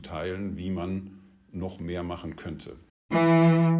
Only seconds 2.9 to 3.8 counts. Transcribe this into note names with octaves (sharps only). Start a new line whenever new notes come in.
E3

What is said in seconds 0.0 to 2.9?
teilen, wie man noch mehr machen könnte.